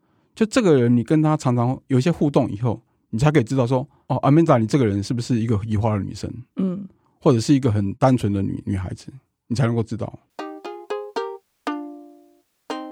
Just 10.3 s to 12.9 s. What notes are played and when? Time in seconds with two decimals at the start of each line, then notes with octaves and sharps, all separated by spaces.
10.39 D#4 G4
10.65 F4 G#4
10.90 G#4 C5
11.16 G4 A#4
11.67 D4 F4
12.70 C4 D#4